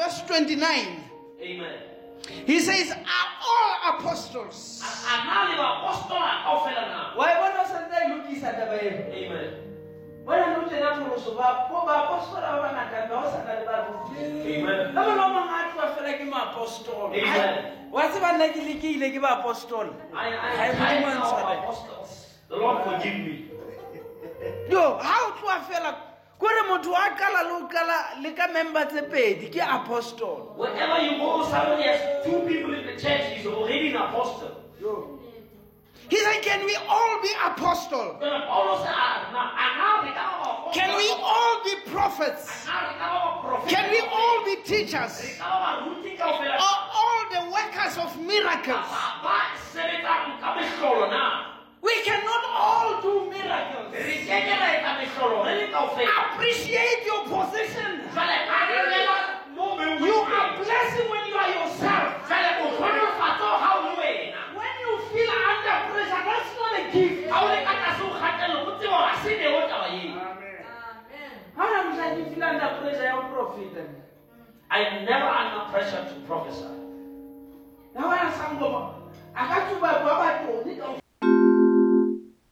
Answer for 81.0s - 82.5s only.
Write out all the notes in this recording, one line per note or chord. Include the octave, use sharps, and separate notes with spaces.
A3 C4 F4 G4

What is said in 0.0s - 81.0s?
verse 29. amen He says, Are all apostles? a na le bapostola kaofela na wa bona o santse a lokisa taba eo amen bona nou tena pholoso baapostola ba bangata ba o sana le baruti amen le mona o mongwe a tloa fela ke maapostolo Amen. wa tseba nna ke lekile ke baapostolo I, I, Ga I, Modimo a I, ntshwarele. apostles. The Lord forgive me. yo ha o tloa fela kore motho a qala le o qala le ka member tse pedi ke apostol Wherever you go, somebody has two people in the church. He's already an apostle. He said can we all be apostle But Paulus said, "Ah, na- ah, now we got our apostle. can we all be prophets? Can we all be teachers? Or all the workers of miracles? We cannot all do miracles. Appreciate your position. You are blessing when you are yourself Jwale, o hlohonolofatsa ha o le wena. when you feel under pressure that's not a gift Ha o le ka tlase ho kgatello, o tsebe hore se neo taba eo. Ga ona motla ke feel under pressure ya go profeta I'm never under pressure to prophesy. na wena sangoma a ka tsuba ba batone kao